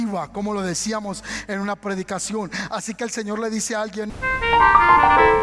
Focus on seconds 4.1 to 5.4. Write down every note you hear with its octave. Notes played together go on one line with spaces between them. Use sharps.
C5
A#4
A#5
G4 A5 C6
A#5 D6
F4
A5 C6
D4
G5 A#5
D4
E4 A4 C5